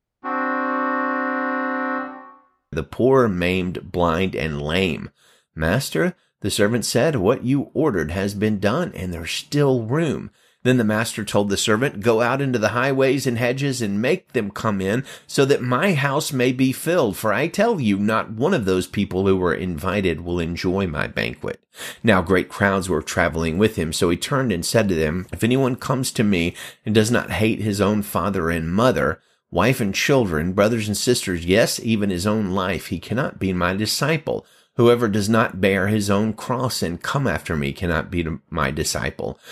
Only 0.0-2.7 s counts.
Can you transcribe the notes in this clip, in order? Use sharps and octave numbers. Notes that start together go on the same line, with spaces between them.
C4 D4 F#4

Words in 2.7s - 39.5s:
the poor, maimed, blind, and lame. Master, the servant said, what you ordered has been done and there's still room. Then the master told the servant, Go out into the highways and hedges and make them come in, so that my house may be filled. For I tell you, not one of those people who were invited will enjoy my banquet. Now great crowds were traveling with him, so he turned and said to them, If anyone comes to me and does not hate his own father and mother, wife and children, brothers and sisters, yes, even his own life, he cannot be my disciple. Whoever does not bear his own cross and come after me cannot be my disciple.